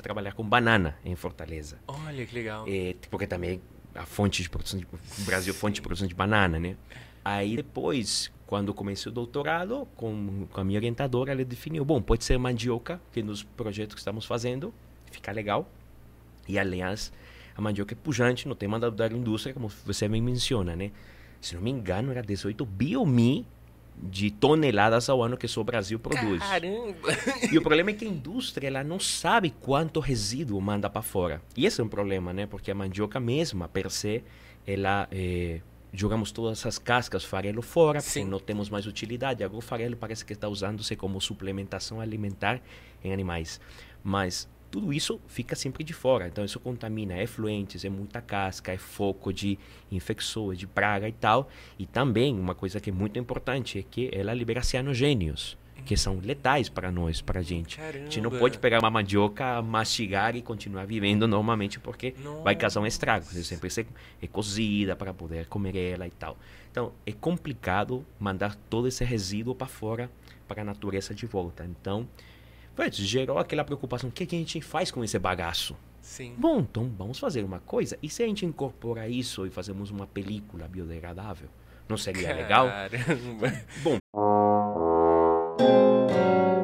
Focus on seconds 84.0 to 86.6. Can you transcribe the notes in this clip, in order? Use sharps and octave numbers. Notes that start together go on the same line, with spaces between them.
G#2
E2
B2 G#3 C4
G#2 F#3 G3 C#4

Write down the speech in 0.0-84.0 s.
a trabalhar com banana em Fortaleza. Olha que legal. É, porque também a fonte de produção de, o Brasil é fonte de produção de banana, né? Aí depois quando comecei o doutorado, com, com a minha orientadora, ela definiu, bom, pode ser mandioca, que nos projetos que estamos fazendo, fica legal. E, aliás, a mandioca é pujante no tema da, da indústria, como você me menciona, né? Se não me engano, era 18 biomi de toneladas ao ano que só o Brasil produz. Caramba! E o problema é que a indústria ela não sabe quanto resíduo manda para fora. E esse é um problema, né? Porque a mandioca mesma, per se, ela... É, jogamos todas as cascas, farelo fora, Sim. porque não temos mais utilidade. Agora o farelo parece que está usando-se como suplementação alimentar em animais. Mas tudo isso fica sempre de fora. Então isso contamina, é fluentes, é muita casca, é foco de infecções, de praga e tal. E também uma coisa que é muito importante é que ela libera cianogênios, que são letais para nós, para a gente. A gente não Caramba. pode pegar uma mandioca, mastigar e continuar vivendo normalmente porque vai causar um estrago. Você sempre é cozida para poder comer ela e tal. Então é complicado mandar todo esse resíduo para fora para a natureza de volta. Então Pois, gerou aquela preocupação: o que, que a gente faz com esse bagaço? Sim. Bom, então vamos fazer uma coisa. E se a gente incorpora isso e fazemos uma película biodegradável? Não seria legal? Caramba. Bom,